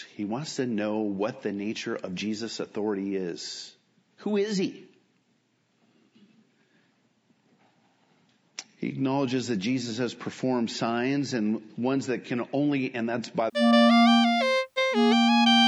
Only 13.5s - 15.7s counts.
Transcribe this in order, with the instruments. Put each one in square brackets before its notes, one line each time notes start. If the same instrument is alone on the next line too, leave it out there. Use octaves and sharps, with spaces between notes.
[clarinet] A#3 [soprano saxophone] D5
[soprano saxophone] D5
F5
G5
F5
C5
C5
[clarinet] A#3 [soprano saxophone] G#4
[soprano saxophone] G5
G#5
G5